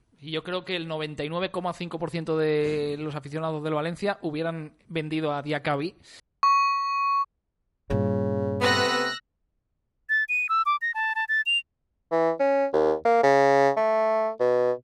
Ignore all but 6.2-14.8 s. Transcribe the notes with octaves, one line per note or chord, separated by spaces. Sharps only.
C#6
G2 A#2 C#3
C3 A3 B3 E6 F#6 A#6
A6
D#7
E6
D6
A#6
A5
A5
A6
F7
E3
C#4
D#2
A#3
C#3
A3
B2